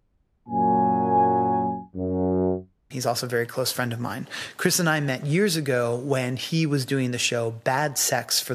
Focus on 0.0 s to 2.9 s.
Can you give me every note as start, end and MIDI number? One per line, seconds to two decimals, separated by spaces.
0.49 1.80 42
0.49 1.80 46
0.49 1.80 54
0.49 1.80 58
0.49 1.80 80
1.96 2.54 42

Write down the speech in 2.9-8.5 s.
He's also a very close friend of mine. Chris and I met years ago when he was doing the show Bad Sex for